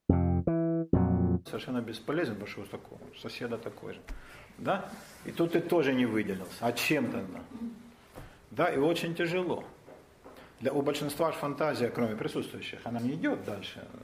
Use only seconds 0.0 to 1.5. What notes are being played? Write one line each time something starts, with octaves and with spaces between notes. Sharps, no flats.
F2 C3
E3
F2 A#2 F#3